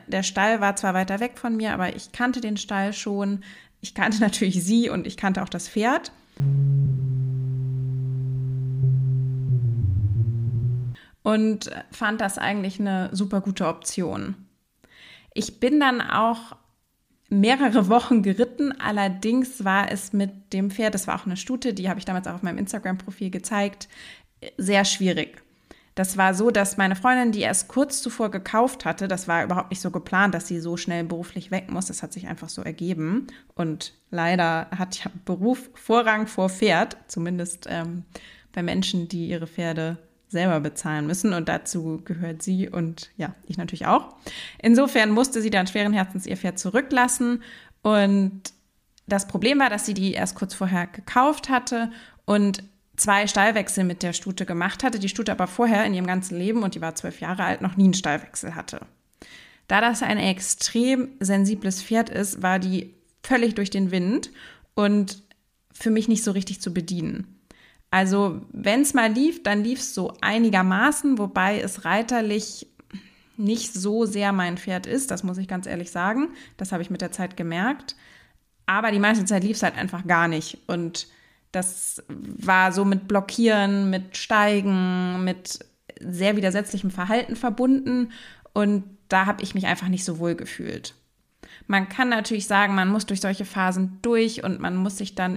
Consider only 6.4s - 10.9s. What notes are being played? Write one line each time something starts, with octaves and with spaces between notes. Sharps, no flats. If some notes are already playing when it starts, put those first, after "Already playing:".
Already playing: C#3
C3
C3
B2
A#2
F#2
G#2
A#2
B2
A#2
B2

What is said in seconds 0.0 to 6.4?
Der Stall war zwar weiter weg von mir, aber ich kannte den Stall schon. Ich kannte natürlich sie und ich kannte auch das Pferd